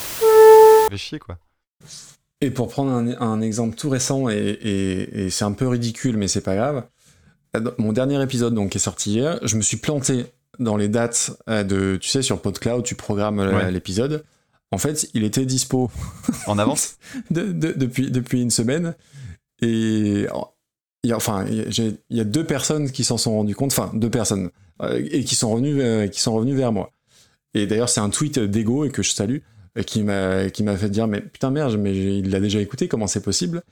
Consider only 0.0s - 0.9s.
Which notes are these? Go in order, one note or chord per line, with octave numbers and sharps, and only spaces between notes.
A4